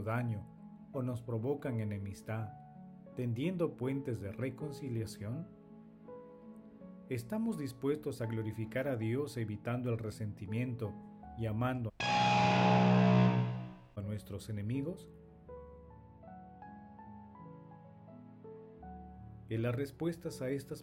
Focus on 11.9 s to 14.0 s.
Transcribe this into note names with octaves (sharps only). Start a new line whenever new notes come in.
B1 G#5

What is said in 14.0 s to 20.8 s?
a nuestros enemigos? Que las respuestas a estas